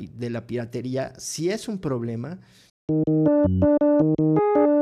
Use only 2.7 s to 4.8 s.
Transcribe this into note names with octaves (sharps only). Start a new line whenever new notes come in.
D#3
D#3
D4
F#2
D4
D4
D#3
D#3
G#4
D4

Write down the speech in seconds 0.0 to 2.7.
de la piratería, si es un problema,